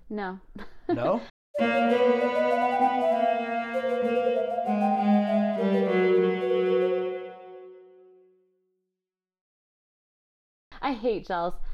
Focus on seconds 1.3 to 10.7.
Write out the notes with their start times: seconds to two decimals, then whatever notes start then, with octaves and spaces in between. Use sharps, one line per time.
1.55 D5
1.59 A#3 C#5
1.74 C#5
1.90 B3 B4
2.20 D5
2.35 D#5
2.51 F5
2.61 F#5
2.71 G5
2.81 B3 G5
3.01 E5
3.13 A#3 F5
3.74 C5
3.89 B4
4.04 A#3 A#4
4.15 B4
4.25 C5
4.36 E5
4.50 F5
4.65 G#3 F#5
4.81 G5
4.97 G#3 G5
5.12 F#5
5.27 E5
5.58 G3 A#4
5.73 B4
5.89 F#3 A#4
6.20 F#3
6.41 B4
6.50 A#4
6.65 B4
6.81 C5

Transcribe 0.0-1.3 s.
No. No?